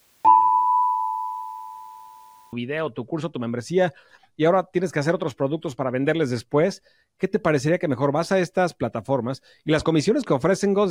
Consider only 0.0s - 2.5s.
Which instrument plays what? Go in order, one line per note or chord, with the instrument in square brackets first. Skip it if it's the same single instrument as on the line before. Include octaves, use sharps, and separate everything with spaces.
[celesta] A5 B5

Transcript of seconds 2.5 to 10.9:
video, tu curso, tu membresía, y ahora tienes que hacer otros productos para venderles después, ¿qué te parecería que mejor vas a estas plataformas y las comisiones que ofrecen Ghost